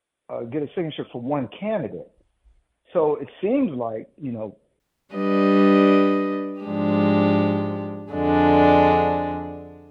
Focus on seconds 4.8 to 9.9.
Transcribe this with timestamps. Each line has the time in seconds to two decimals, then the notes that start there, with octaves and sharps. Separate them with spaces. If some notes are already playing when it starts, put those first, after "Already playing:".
5.13 G3 D4 G4 B4 D#5
6.62 G#2 F3 G#3 D4 G4
8.13 F2 D3 G#3 D4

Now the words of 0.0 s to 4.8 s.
uh, get a signature for one candidate. So it seems like, you know,